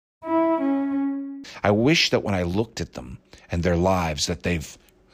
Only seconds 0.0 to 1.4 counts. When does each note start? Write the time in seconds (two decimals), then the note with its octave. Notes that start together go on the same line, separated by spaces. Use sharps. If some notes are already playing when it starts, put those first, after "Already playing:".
0.25 E4
0.62 C#4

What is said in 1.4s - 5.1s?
I wish that when I looked at them and their lives that they've